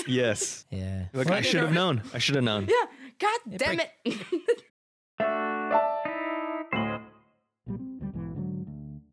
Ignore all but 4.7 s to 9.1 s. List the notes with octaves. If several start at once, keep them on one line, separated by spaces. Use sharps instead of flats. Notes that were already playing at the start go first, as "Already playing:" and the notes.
A3 D4 F#4 E5
D5 E5 A5
D#4 E4
D2 A2 C5 D#5 F#7
B1 A#2 G3
C4
F1 D2 G#2 G3
B1 G#2 B2 E3
G#2 D3 E3 F#3
D2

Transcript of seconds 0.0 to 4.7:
Yes. Yeah, Like I should have known. I should have known. Yeah, god damn break- it.